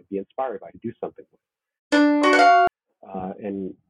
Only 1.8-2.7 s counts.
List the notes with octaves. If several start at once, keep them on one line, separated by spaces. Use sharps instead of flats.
D4
F#4
F#5
F5